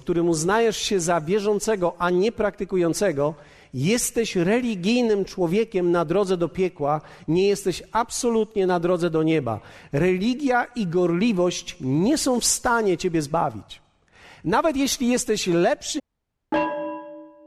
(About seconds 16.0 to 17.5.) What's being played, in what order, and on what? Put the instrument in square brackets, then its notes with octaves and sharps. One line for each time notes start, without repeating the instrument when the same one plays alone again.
[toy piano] D#4 D5 B5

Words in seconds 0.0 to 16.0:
w którym uznajesz się za wierzącego, a nie praktykującego, jesteś religijnym człowiekiem na drodze do piekła, nie jesteś absolutnie na drodze do nieba. Religia i gorliwość nie są w stanie ciebie zbawić. Nawet jeśli jesteś lepszy